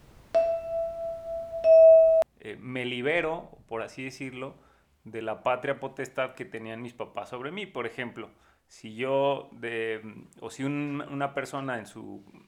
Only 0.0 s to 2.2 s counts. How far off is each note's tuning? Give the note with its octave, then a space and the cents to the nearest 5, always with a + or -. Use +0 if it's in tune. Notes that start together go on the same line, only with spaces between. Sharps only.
E5 +15
E5 -30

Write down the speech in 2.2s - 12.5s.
eh, me libero, por así decirlo, de la patria potestad que tenían mis papás sobre mí. Por ejemplo, si yo, o si una persona en su,